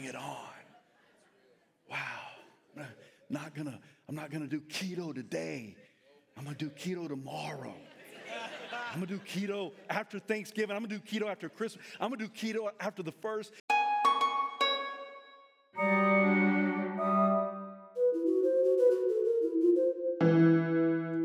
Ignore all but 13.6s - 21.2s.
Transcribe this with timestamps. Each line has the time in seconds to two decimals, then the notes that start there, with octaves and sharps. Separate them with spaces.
13.70 G#5
14.05 C#6
14.21 C#6
14.61 C#5
15.78 F#3 G3 D5 A#5 D#6 C#7
16.20 D4 F#4
16.98 G3 E5 D#6
17.96 B4
18.14 E4
18.26 F#4
18.44 C5
18.64 F#4
18.78 B4
18.91 F#4
19.09 A4
19.25 A#4
19.42 E4
19.60 F4
19.76 C5
20.21 E3